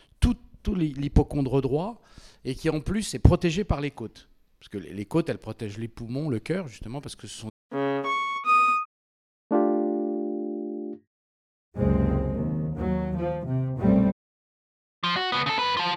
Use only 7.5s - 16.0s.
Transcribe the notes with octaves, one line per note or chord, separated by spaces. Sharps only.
C#3
C#6
D#6
A3 D4 F4 G4
F#1 C#2 C3 G#3 C4
D#2
D#2 F#3
F3
C3
B1 F#2 A#2 G3 A3 C4
F3
F#4
C#2 B3
C#3 A4
F#2 B4
F4 A5